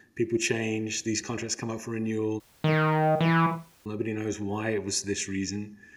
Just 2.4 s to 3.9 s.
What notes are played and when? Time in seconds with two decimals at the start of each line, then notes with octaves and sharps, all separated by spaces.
2.64 D#3
3.21 E3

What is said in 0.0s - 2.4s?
people change. These contracts come up for renewal.